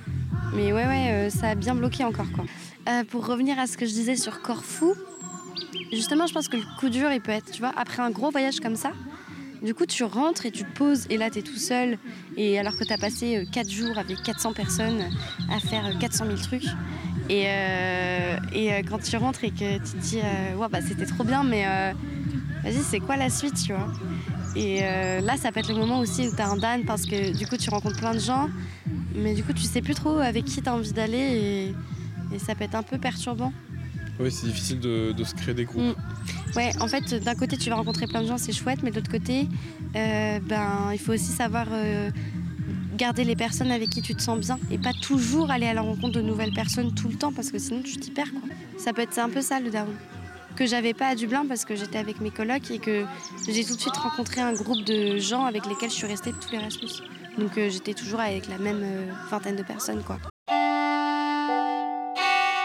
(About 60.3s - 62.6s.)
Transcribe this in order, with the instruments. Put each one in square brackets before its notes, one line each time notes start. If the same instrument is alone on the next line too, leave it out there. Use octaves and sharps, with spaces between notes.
[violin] D4 [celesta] F5 G5 F7
[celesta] B4 F#5 G5
[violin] F#4 G4